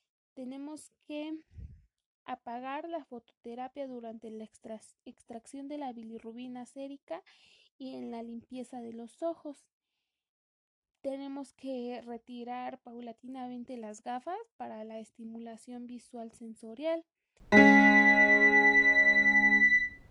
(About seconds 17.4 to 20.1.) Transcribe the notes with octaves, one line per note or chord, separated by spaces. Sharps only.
G#3 C#4 B6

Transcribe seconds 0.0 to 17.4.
Tenemos que apagar la fototerapia durante la extracción de la bilirrubina sérica y en la limpieza de los ojos tenemos que retirar paulatinamente las gafas para la estimulación visual sensorial.